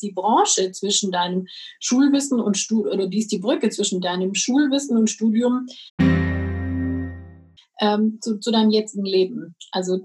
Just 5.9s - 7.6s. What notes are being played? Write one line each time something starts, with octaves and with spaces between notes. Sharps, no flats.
F2 E3 G3 C4 A#6